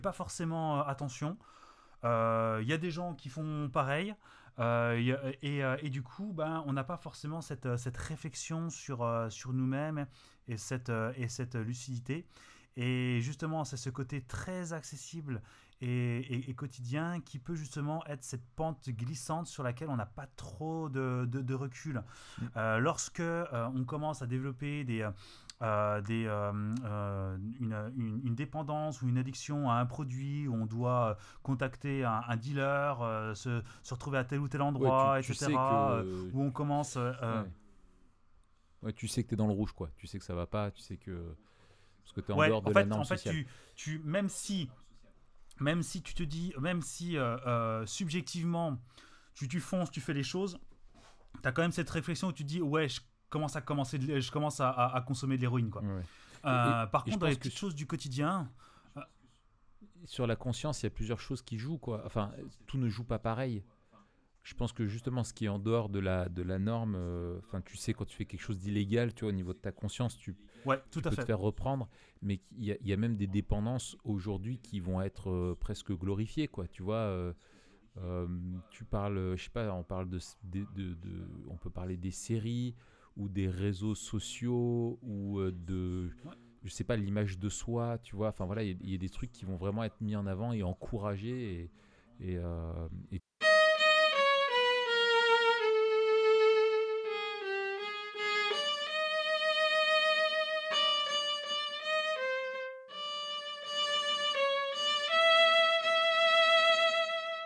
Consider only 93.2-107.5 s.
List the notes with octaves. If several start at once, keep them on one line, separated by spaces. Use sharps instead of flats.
D#5
D#5
C#5
B4
A#4
A4
G#4
G4
G#4
G#4
D5
D#5
D5
D5
D5
D#5
C5
D5
D5
C#5
D5
E5
E5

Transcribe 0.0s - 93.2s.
pas forcément attention. Il y a des gens qui font pareil. et, et, du coup, ben, on n'a pas forcément cette, cette réflexion sur, sur nous-mêmes et cette, et cette lucidité. Et justement, c'est ce côté très accessible et, quotidien qui peut justement être cette pente glissante sur laquelle on n'a pas trop de, de, recul. Mm. Euh, lorsque euh, on commence à développer des, euh, des, une, une, dépendance ou une addiction à un produit, où on doit contacter un, dealer, se, se, retrouver à tel ou tel endroit, etc., où on commence... Ouais, tu sais que tu es dans le rouge, quoi. Tu sais que ça va pas, tu sais que... Parce que tu es en dehors de la norme en fait, Tu, tu, même si même si tu te dis, même si euh, euh, subjectivement tu, tu fonces, tu fais les choses, tu as quand même cette réflexion où tu te dis, ouais, je commence à, commencer je commence à, consommer de l'héroïne. Quoi. Euh, par contre, dans les petites choses du quotidien. Sur la conscience, il y a plusieurs choses qui jouent. Quoi. Enfin, tout ne joue pas pareil je pense que justement ce qui est en dehors de la, de la norme, euh, enfin tu sais quand tu fais quelque chose d'illégal, tu vois au niveau de ta conscience, tu, ouais, tout à peux te faire reprendre, mais il y, y, a même des dépendances aujourd'hui qui vont être euh, presque glorifiées, quoi. Tu vois, euh, tu parles, je sais pas, on parle de, de, de, on peut parler des séries ou des réseaux sociaux ou de, je sais pas, l'image de soi, tu vois. Enfin voilà, il y, y, a des trucs qui vont vraiment être mis en avant et encouragés et Et, euh, et